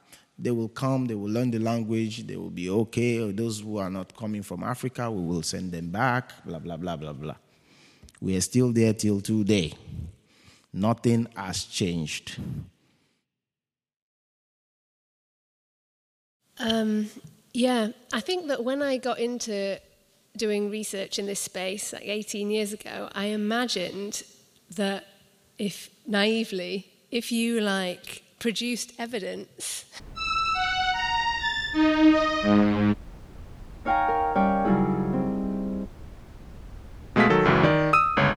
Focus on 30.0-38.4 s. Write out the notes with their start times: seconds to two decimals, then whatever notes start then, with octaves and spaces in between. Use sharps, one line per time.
30.14 E6
30.53 F#5
30.93 A#5
31.39 A6
31.72 D#4
32.11 D#5
32.42 G#2
33.85 D#4 C#5 F5 G5 G#5 A#5
34.08 A#4
34.35 G3 C#4 C#5 D5 F5 G5
34.64 C#3 F#3 G3 D#4 E4 G#4
35.13 C4
37.16 B2 G#3 A3 F5 B6
37.29 D#3 F#3 A4
37.45 C#2 F#2 E3 F#3
37.63 D#3 D5
37.93 D#6 E6 D#7
38.17 G1 C#2 C#5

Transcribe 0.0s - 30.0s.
they will come, they will learn the language, they will be okay. Those who are not coming from Africa, we will send them back, blah, blah, blah, blah, blah. We are still there till today. Nothing has changed. Um, yeah, I think that when I got into doing research in this space like 18 years ago, I imagined that if naively, if you like produced evidence